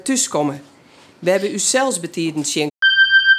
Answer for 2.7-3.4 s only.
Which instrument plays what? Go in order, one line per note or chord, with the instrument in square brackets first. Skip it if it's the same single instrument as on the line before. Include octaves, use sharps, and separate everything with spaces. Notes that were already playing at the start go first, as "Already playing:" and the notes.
[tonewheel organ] G6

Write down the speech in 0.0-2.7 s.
thuiskomen. We hebben u zelfs betieden zien